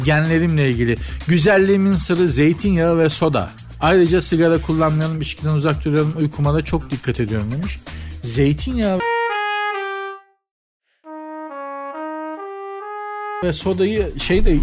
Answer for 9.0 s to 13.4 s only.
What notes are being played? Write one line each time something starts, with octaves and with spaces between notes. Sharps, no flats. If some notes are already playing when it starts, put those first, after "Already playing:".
Already playing: A#4
G#4
G4
D#4
C#4
D#4
G4
G#4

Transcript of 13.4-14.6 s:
ve sodayı şey de